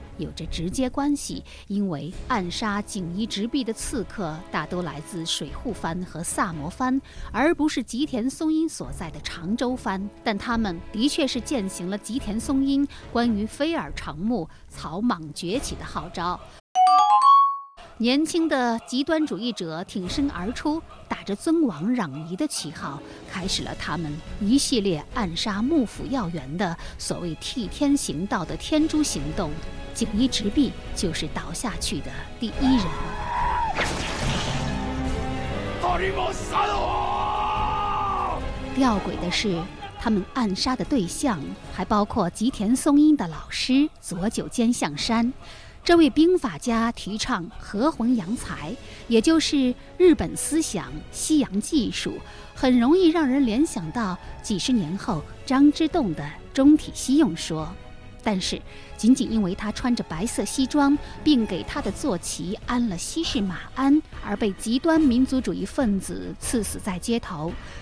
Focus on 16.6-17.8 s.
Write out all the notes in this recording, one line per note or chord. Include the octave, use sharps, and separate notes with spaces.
F#5
D6
G#5
C6
C#6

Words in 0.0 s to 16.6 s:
有着直接关系，因为暗杀锦衣直弼的刺客大都来自水户藩和萨摩藩，而不是吉田松阴所在的长州藩。但他们的确是践行了吉田松阴关于飞耳长目、草莽崛起的号召。